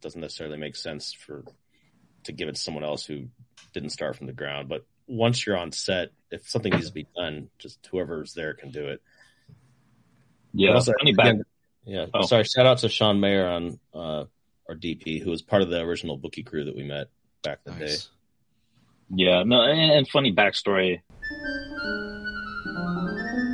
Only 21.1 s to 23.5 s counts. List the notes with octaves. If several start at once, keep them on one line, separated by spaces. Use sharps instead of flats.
A6
D4
C#4 G6
D4
F6
G#3 F#6
F#6
F6
E6
F6
G3 F#6
F3 F6
F3 D#6
F#3 E6
G#3 G6
A6
A#3
A#6
B3 A6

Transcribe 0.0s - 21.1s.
doesn't necessarily make sense for to give it to someone else who didn't start from the ground. But once you're on set, if something needs to be done, just whoever's there can do it. Yeah, Also, funny again, Yeah. Oh. Sorry. Shout out to Sean Mayer on uh, our DP, who was part of the original bookie crew that we met back in the day. Yeah, no, and, and funny backstory